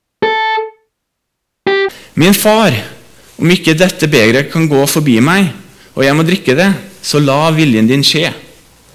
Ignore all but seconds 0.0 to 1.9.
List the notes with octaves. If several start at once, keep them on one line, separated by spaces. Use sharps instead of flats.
A4
G4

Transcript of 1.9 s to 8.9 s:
Min far, om ikke dette begeret kan gå forbi meg, og jeg må drikke det, så la viljen din skje.